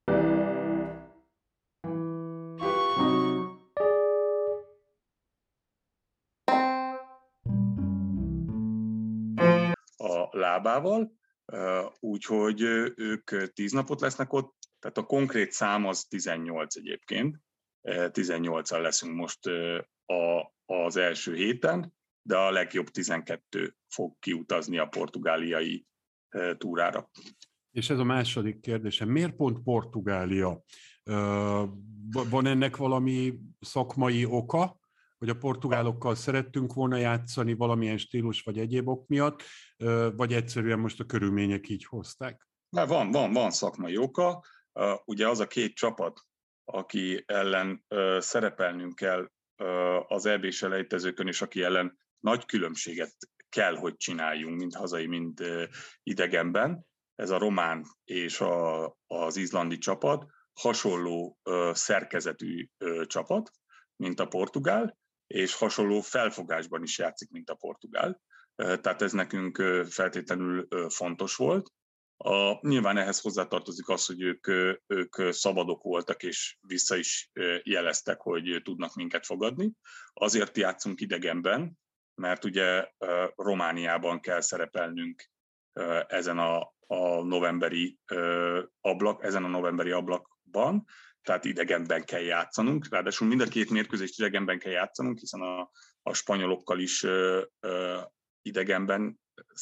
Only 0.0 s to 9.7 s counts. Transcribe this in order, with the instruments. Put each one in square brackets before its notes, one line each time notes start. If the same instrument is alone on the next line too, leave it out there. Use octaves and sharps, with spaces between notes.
[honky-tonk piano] C2 E3 G4 B4 D5
[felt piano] E3
[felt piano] F4 G4 B4 [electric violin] C#6
[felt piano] C3 F#3 D#4
[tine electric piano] G#4 D5
[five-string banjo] C4
[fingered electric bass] A#2 G3
F#2 G3 C#4
C2 E3
A2
[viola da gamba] F3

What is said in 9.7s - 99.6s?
a lábával, úgyhogy ők tíz napot lesznek ott, tehát a konkrét szám az 18 egyébként, 18-al leszünk most a, az első héten, de a legjobb 12 fog kiutazni a portugáliai túrára. És ez a második kérdésem. Miért pont Portugália? Van ennek valami szakmai oka, hogy a portugálokkal szerettünk volna játszani valamilyen stílus vagy egyéb ok miatt, vagy egyszerűen most a körülmények így hozták? Mert van, van, van szakmai oka. Ugye az a két csapat, aki ellen szerepelnünk kell az eb selejtezőkön, és aki ellen nagy különbséget kell, hogy csináljunk, mind hazai, mind idegenben. Ez a román és a, az izlandi csapat, hasonló szerkezetű csapat, mint a portugál, és hasonló felfogásban is játszik, mint a portugál. Tehát ez nekünk feltétlenül fontos volt. A, nyilván ehhez hozzátartozik az, hogy ők, ők szabadok voltak, és vissza is jeleztek, hogy tudnak minket fogadni. Azért játszunk idegenben, mert ugye Romániában kell szerepelnünk ezen a, a novemberi ablak, ezen a novemberi ablakban, tehát idegenben kell játszanunk, ráadásul mind a két mérkőzést idegenben kell játszanunk, hiszen a, a spanyolokkal is ö, ö, idegenben